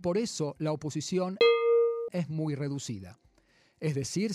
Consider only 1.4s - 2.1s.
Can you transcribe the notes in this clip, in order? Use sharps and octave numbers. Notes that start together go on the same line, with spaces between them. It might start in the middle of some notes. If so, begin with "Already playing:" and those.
A#4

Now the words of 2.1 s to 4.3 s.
es muy reducida. Es decir,